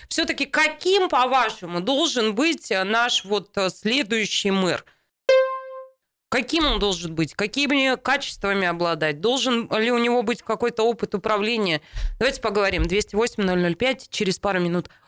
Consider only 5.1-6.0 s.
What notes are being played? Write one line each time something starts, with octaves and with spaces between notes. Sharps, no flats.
C5